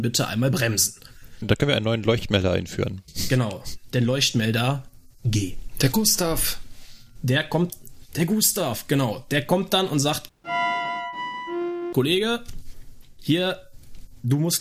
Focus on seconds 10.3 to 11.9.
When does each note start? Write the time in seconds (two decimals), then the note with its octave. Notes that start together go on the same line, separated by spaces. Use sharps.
10.47 F5 B5
11.14 B5
11.49 F4